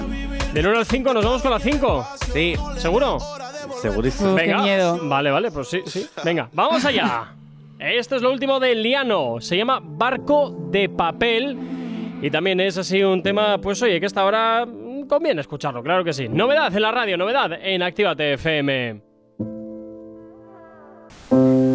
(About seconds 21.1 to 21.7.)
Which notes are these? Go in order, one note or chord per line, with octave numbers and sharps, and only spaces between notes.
C3 C4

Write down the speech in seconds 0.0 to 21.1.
Del 1 al 5, nos vamos con la 5. Sí. ¿Seguro? Segurísimo. Uh, Venga. Qué miedo. Vale, vale, pues sí, sí. Venga, vamos allá. Esto es lo último de Liano. Se llama Barco de Papel. Y también es así un tema, pues oye, que hasta ahora conviene escucharlo, claro que sí. Novedad en la radio, novedad en Actívate FM.